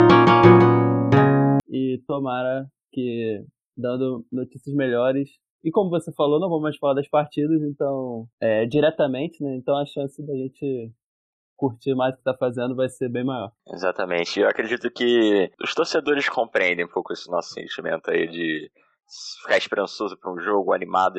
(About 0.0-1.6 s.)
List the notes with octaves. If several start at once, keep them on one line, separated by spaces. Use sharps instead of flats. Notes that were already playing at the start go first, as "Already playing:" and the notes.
Already playing: A#2 F#3 D#4 F4
A#3 C#4
A#3 C#4
A#2 F#3 B3
B3
C#3 G#3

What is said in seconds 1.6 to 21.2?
e tomara que dando notícias melhores e como você falou, não vamos mais falar das partidas, então, é, diretamente, né? Então a chance da gente curtir mais o que está fazendo vai ser bem maior. Exatamente. Eu acredito que os torcedores compreendem um pouco esse nosso sentimento aí de ficar esperançoso para um jogo animado